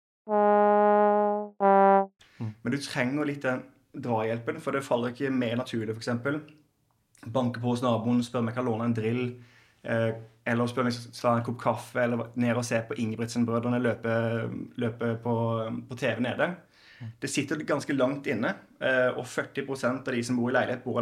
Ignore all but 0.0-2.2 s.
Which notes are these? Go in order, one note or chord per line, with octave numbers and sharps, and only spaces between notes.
G#3
G3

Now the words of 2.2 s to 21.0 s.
Men du trenger litt den drahjelpen, for det faller ikke mer naturlig, f.eks. Banke på hos naboen, spørre om jeg kan låne en drill. Eh, eller spørre om jeg skal ta en kopp kaffe, eller ned og se på Ingebrigtsen-brødrene løpe, løpe på, på TV nede. Det sitter ganske langt inne, eh, og 40% av de som bor i leilighet, bor